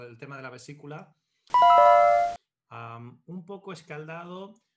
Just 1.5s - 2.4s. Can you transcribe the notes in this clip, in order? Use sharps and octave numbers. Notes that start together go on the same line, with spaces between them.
B5
F5
E6
D5
F5